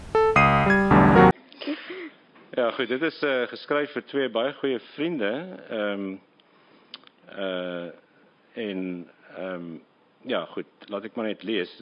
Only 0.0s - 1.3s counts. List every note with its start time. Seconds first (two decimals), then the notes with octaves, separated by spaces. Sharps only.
0.15 A4
0.36 C#2 D#6 C7 D#7
0.66 G3 G#6
0.90 B1 E2 D3 G3 A3
1.15 D#2 C3 F#3 F#4 A#4